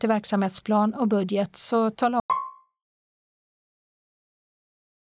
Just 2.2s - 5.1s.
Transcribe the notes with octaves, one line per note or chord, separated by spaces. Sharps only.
C6 C#6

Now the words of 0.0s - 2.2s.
till verksamhetsplan och budget så tala